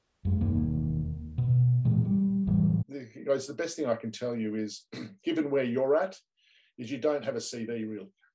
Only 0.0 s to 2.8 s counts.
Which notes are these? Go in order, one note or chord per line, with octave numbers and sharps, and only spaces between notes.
F#2 G#3
E1 D#2 D#3 A#3
B2
A#2 E3 G#3
G3
A2 E3 F#3 G3